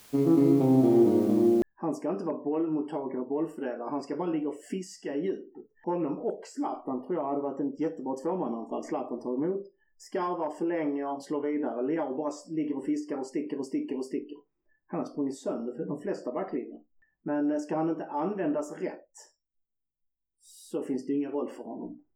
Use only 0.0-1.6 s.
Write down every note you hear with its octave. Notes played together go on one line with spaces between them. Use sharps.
C#3
E3
C#3
C3
A#2
G#2
A#2